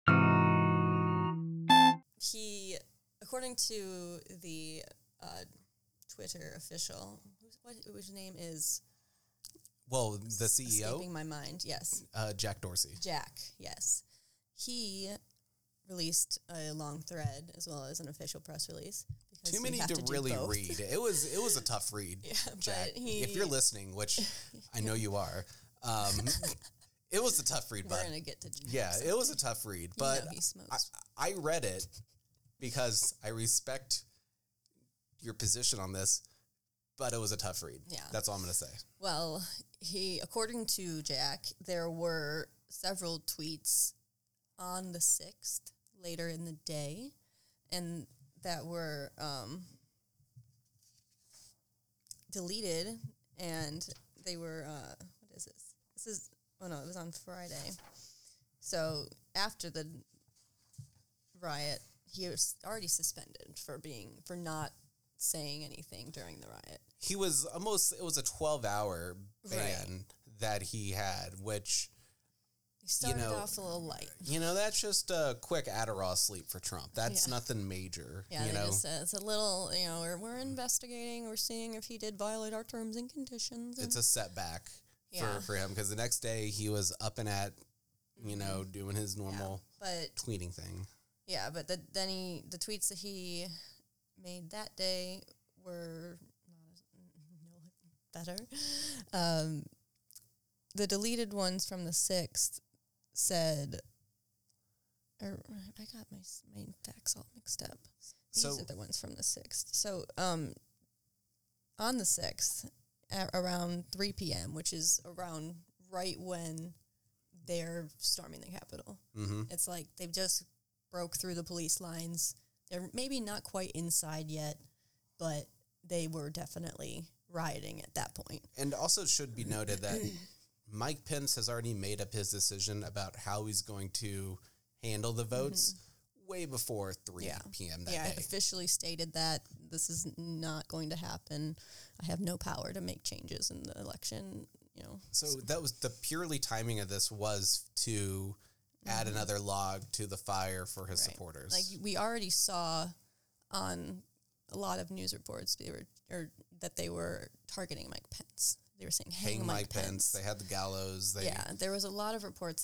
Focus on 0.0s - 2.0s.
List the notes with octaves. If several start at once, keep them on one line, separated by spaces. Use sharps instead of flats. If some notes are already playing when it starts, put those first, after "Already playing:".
G#2 C3 E3 D#4 F#4 F6
C4 A5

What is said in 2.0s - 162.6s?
he, according to the uh, Twitter official, what whose name is Well, the CEO, escaping my mind. Yes, uh, Jack Dorsey. Jack. Yes, he released a long thread as well as an official press release. Because Too many have to, really both. read. It was it was a tough read, Yeah, Jack. he- if you're listening, which I know you are, um, it was a tough read. We're But gonna get to Jack. yeah, it was a tough read. But he I. I read it because I respect your position on this. But it was a tough read. Yeah. that's all I'm gonna say. Well, he, according to Jack, there were several tweets on the sixth later in the day, and that were um, deleted, and they were uh, what is this? This is oh no, it was on Friday. So after the riot, he was already suspended for being for not saying anything during the riot. He was almost. It was a 12 hour ban Right. that he had, which He started know- off a little light. You know, that's just a quick Adderall sleep for Trump. That's Yeah. nothing major. Yeah, you know, just said it's a little, you know, we're, we're investigating, we're seeing if he did violate our terms and conditions. it's a setback Yeah. for, for him because the next day he was up and at, you know, doing his normal but tweeting thing. yeah, but the, then he, the tweets that he made that day were not as, no better. Um, the deleted ones from the sixth said, or I got my my facts all mixed up. These So- are the ones from the sixth. So, um, on the sixth, around three p.m., which is around right when they're storming the Capitol. Mm-hmm. It's like they've just broke through the police lines. They're maybe not quite inside yet, but they were definitely rioting at that point. And also should be noted that Mike Pence has already made up his decision about how he's going to handle the votes way before 3 Yeah. p.m. that yeah, day. officially stated that this is not going to happen. I have no power to make changes in the election. You know, So that was the purely timing of this was to add another log to the fire for his Mm-hmm. Right. supporters. like we already saw on a lot of news reports they were or that they were targeting Mike Pence. They were saying hang, Hang Mike, Pence. They had the gallows. They, yeah, there was a lot of reports